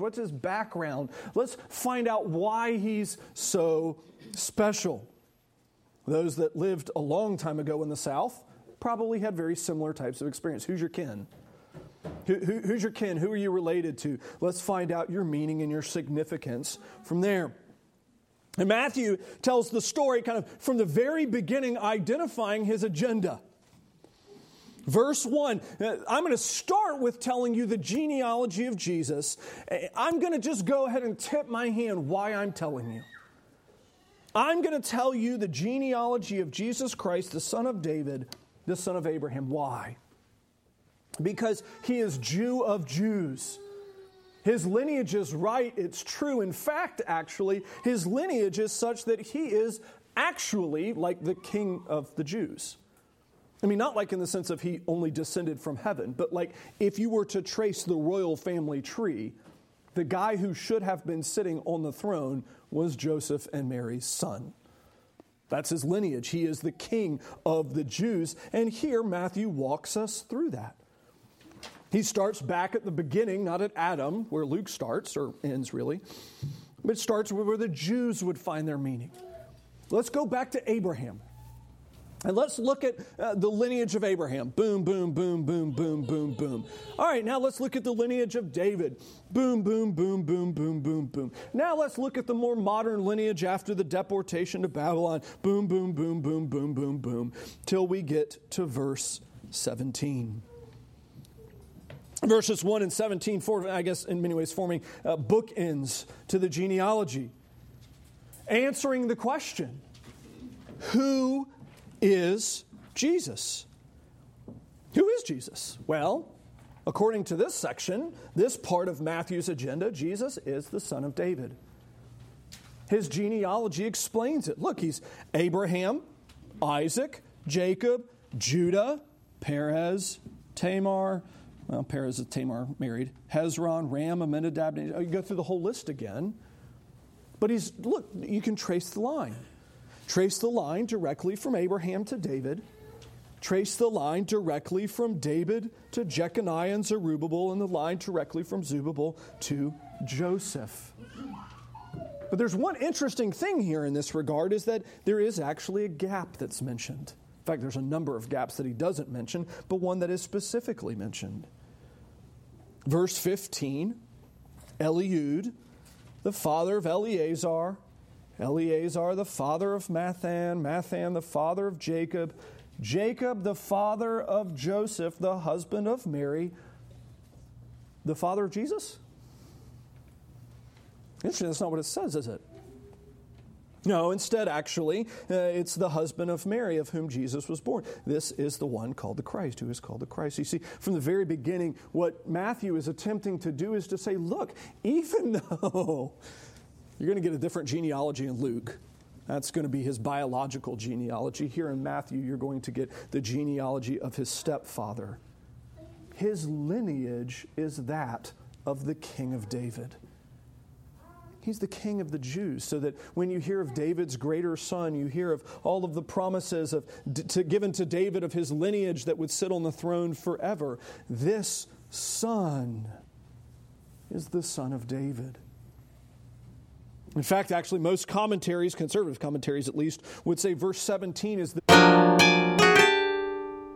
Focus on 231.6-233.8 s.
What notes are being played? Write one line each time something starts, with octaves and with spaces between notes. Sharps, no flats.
F3 F#3 A#3 D4 G#5
D5 G#5
F#4 G#4
G4 A5